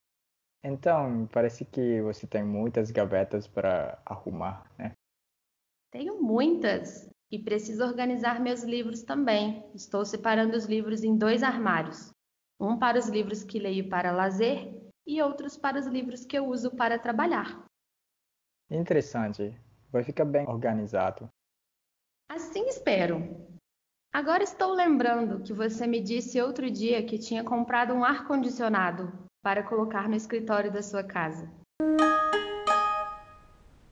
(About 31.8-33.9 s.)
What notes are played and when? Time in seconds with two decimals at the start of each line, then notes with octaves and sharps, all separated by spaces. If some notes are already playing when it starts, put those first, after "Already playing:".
Already playing: D#4
31.99 D#5 G#5
32.33 G#4
32.67 D#5 G#5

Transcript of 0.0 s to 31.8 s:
Então, parece que você tem muitas gavetas para arrumar, né? Tenho muitas e preciso organizar meus livros também. Estou separando os livros em dois armários: um para os livros que leio para lazer e outros para os livros que eu uso para trabalhar. Interessante. Vai ficar bem organizado. Assim espero. Agora estou lembrando que você me disse outro dia que tinha comprado um ar-condicionado para colocar no escritório da sua casa.